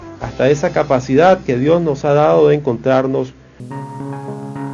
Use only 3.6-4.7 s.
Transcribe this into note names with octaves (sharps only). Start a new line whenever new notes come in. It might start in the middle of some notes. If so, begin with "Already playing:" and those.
Already playing: B2 G#3
C#3 A#5
C#3
G#5
G#3
C#3 A#5